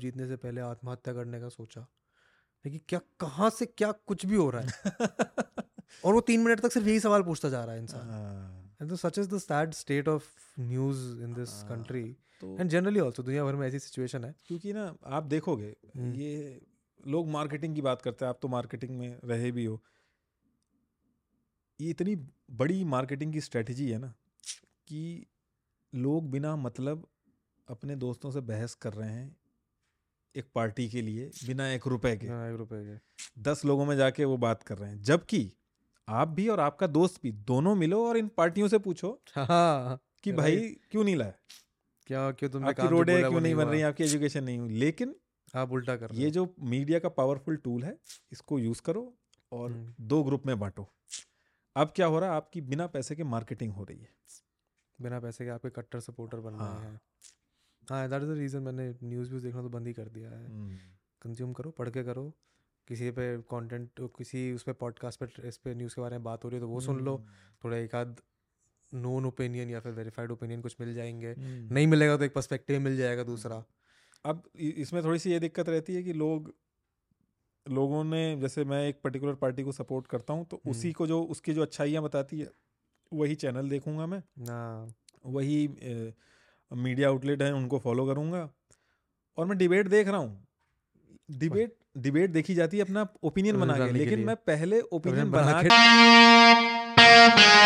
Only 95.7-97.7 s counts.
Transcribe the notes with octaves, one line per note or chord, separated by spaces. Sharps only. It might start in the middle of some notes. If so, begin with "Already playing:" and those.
Already playing: A#3
A#3
G#3